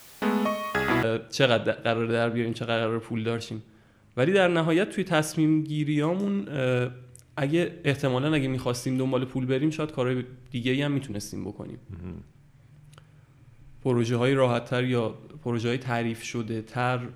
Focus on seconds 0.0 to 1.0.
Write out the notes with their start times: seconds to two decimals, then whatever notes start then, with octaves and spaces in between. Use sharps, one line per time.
0.22 G#3 A3 B3 A4
0.45 D#5 C#6
0.74 C2 G#4 G#6
0.88 C2 B2 E4